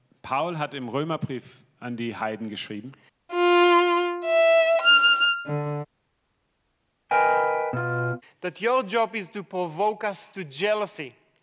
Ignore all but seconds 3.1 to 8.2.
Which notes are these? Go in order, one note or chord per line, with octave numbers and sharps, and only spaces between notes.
F4
E5
F6
D3
A#4 B4 D#5 G5 G#5
B2 F4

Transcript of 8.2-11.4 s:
that your job is to provoke us to jealousy.